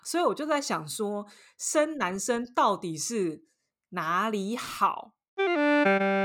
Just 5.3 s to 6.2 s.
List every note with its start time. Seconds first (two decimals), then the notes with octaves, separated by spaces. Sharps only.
5.38 G4
5.47 F4
5.56 D4
5.85 G3
6.00 G3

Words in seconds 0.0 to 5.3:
所以我就在想说，生男生到底是哪里好？